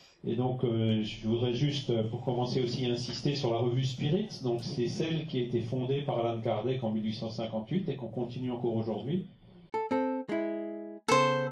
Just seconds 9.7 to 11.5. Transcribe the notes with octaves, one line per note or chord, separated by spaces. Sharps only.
A4
C4 A4
G#3 E4
C#3 B3 A4 C5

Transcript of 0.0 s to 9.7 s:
Et donc, euh, je voudrais juste, euh, pour commencer aussi, insister sur la revue Spirit. Donc, c'est celle qui a été fondée par Alan Kardec en 1858 et qu'on continue encore aujourd'hui.